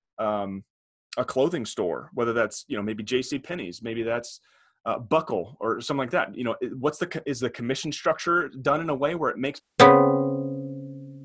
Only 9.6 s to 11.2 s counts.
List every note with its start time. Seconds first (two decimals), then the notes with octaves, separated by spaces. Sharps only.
9.80 C#3 B3 C4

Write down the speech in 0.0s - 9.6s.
um, a clothing store, whether that's you know maybe J.C. Penney's, maybe that's uh, buckle or something like that. You know what's the is the commission structure done in a way where it makes